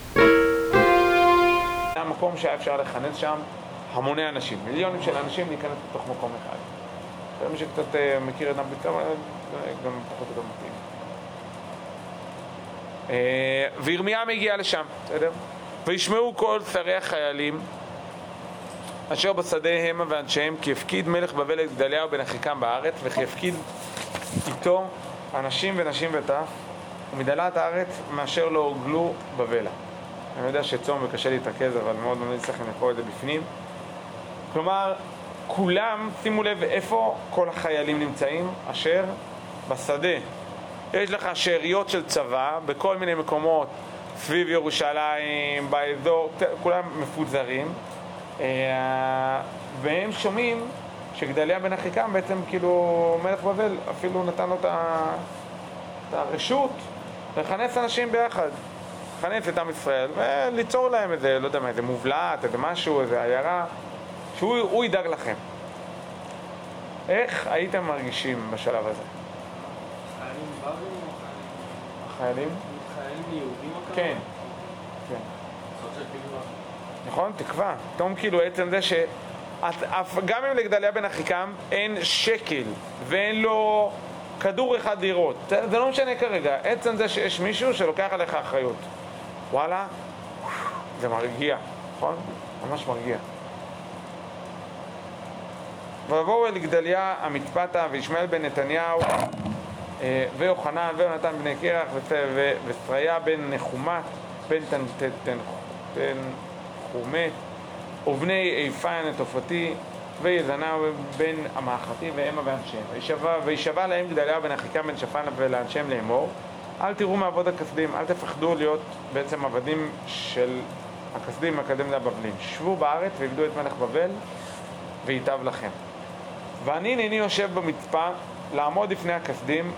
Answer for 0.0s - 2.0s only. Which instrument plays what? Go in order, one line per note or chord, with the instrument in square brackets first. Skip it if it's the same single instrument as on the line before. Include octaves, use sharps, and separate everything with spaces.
[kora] E4 A#4 C#5
[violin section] F4 [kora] G4 C5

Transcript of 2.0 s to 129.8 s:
היה מקום שהיה אפשר לכנס שם המוני אנשים, מיליונים של אנשים להיכנס לתוך מקום אחד. מי שקצת אה, מכיר את נבי צמא, זה גם פחות או יותר מתאים. אה, וירמיה מגיע לשם, בסדר? וישמעו כל שרי החיילים אשר בשדה המה ואנשיהם כי הפקיד מלך בבל את גדליהו בן אחיקם בארץ וכי הפקיד איתו אנשים ונשים וטף ומדלת הארץ מאשר לא הוגלו בבלה. אני יודע שצום וקשה להתרכז אבל מאוד ממליץ לכם לקרוא את זה בפנים. כלומר, כולם, שימו לב איפה כל החיילים נמצאים, אשר בשדה. יש לך שאריות של צבא בכל מיני מקומות סביב ירושלים, באזור, כולם מפוזרים, אה, והם שומעים שגדליה בן אחיקם בעצם כאילו מלך בבל אפילו נתן לו את הרשות לכנס אנשים ביחד, לכנס את עם ישראל וליצור להם איזה, לא יודע מה, איזה מובלעת, איזה משהו, איזה עיירה שהוא הוא ידאג לכם. איך הייתם מרגישים בשלב הזה? חיילים בבלים או חיילים... החיילים? חיילים יהודים או? כן, כן. נכון? תקווה. פתאום כאילו עצם זה ש... גם אם לגדליה בן אחיקם אין שקל ואין לו כדור אחד זה זה לא משנה כרגע, עצם זה שיש מישהו שלוקח עליך אחריות. וואלה, זה מרגיע, נכון? ממש מרגיע. ויבואו אל גדליה המצפתה וישמעאל בן נתניהו אה, ויוחנן ויונתן בני קרח ושריה בן נחומה בן תנחומת ובני איפן התופתי ויזנה בן המאחתי והמה ואנשיהם. וישבע- להם גדליה בן אחיקם בן שפן ולאנשיהם לאמור אל תראו מעבוד הכסדים, אל תפחדו להיות בעצם עבדים של הכסדים מקדם לבבלים. שבו בארץ ועבדו את מלך בבל וייטב לכם. ואני הנני יושב במצפה לעמוד לפני הכסדים